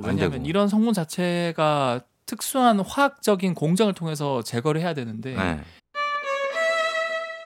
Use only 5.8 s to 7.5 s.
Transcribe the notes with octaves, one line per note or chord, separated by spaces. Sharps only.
D5
C#5
E5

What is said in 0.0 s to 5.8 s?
안 왜냐하면 되고. 이런 성분 자체가 특수한 화학적인 공정을 통해서 제거를 해야 되는데 네.